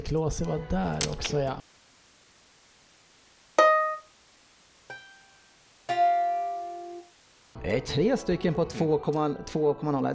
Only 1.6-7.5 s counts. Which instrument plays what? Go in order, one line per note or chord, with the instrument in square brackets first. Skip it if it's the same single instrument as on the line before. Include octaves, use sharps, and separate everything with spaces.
[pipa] D#5
[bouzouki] G5
F4 G4